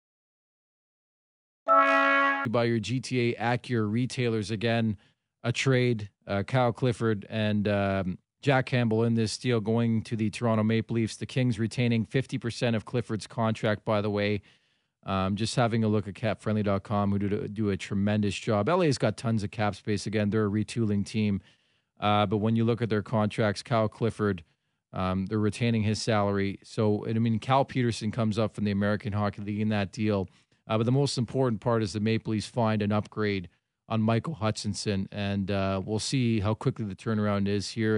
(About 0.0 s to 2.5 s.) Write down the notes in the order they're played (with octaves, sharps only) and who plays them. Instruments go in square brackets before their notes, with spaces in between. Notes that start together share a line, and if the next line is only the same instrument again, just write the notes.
[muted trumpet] C#4 [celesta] E5 E6